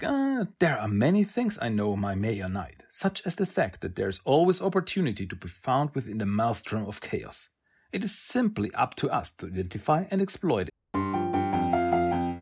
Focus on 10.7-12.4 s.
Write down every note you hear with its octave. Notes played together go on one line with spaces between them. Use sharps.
G2 C6
F3 G5
G2 G5
F2 G5
F3 F5
F2 F5
F2 G5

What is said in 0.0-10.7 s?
ah, there are many things I know, my Mayor Knight, such as the fact that there's always opportunity to be found within the maelstrom of chaos. It is simply up to us to identify and exploit